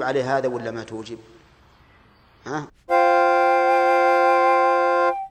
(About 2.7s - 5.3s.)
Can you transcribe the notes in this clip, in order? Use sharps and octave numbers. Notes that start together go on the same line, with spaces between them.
F4 C5 F5 G5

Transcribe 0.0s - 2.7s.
عليه هذا ولا ما توجب؟ ها؟